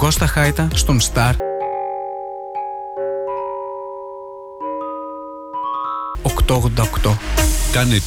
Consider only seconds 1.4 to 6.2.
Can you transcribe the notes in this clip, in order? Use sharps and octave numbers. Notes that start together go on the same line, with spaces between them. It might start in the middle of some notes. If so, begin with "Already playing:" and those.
Already playing: G4 A#4 C#5 G5
G#5
G5
G#5
G4 C#5
B5
A#5
D#4 A#4 C#5 B5
D#6
B5
C#6
D#6
E6